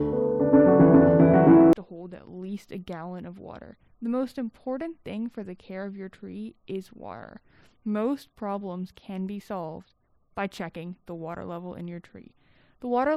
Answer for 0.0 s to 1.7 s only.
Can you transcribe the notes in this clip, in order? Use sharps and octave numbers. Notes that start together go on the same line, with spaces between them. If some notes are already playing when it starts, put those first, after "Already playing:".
Already playing: D2 D3 A3
B3
D3 D4
D3 D4
F#3 F#4
E3 E4
E2 D3 D4
E3 E4
F#3 F#4
E3 E4